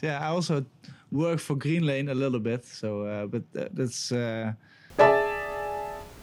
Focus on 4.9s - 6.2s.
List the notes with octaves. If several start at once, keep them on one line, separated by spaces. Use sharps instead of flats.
G#4 D5 E5 A5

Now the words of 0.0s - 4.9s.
Yeah, I also work for Green Lane a little bit. So, uh, but uh, that's uh,